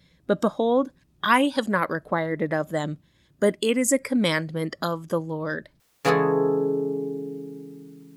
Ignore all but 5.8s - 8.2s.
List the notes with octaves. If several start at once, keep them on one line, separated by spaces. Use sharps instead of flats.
C#3 E3 G#3 F#4 G#4 A4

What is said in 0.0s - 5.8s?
But behold, I have not required it of them, but it is a commandment of the Lord.